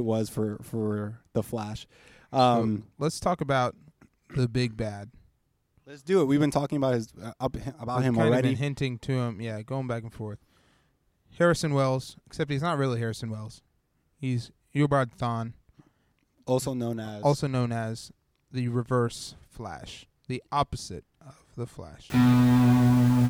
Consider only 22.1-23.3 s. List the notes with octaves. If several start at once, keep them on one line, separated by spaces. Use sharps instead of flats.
B2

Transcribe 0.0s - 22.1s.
was for for the Flash. so Um, let's talk about the big bad. let's do it. We've been talking about his uh, up, about We've him already. Hinting to him, yeah, going back and forth. Harrison Wells, except he's not really Harrison Wells. He's Eobard Thawne, also known as also known as the Reverse Flash, the opposite of the Flash.